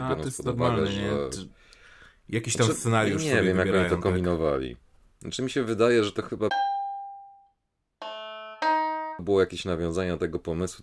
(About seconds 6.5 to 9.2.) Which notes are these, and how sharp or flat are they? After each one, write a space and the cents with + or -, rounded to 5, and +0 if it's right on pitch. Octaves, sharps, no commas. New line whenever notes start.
G5 +25
A3 -20
D#4 +20